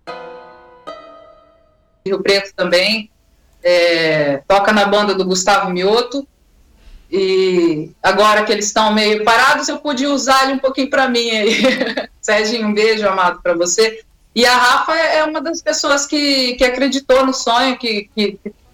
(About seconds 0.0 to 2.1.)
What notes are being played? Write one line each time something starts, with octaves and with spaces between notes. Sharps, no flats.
F3 B3 B4 D#5 F5
D#5 E5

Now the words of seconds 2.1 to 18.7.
Rio Preto também, é, toca na banda do Gustavo Mioto, e agora que eles estão meio parados, eu pude usar ele um pouquinho para mim aí. Serginho, um beijo, amado, para você. E a Rafa é uma das pessoas que, que acreditou no sonho, que, que